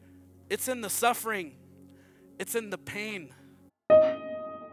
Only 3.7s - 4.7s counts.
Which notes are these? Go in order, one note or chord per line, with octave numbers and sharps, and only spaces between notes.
D#5